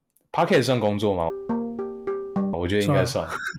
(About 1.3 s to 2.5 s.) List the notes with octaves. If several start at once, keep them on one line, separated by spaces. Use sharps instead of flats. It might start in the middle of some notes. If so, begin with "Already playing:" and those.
Already playing: G4
A#3
G4
G4
G3